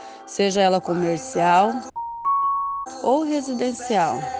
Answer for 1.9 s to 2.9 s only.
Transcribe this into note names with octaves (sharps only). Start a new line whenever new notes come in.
A#5
C#6
C#6
A#5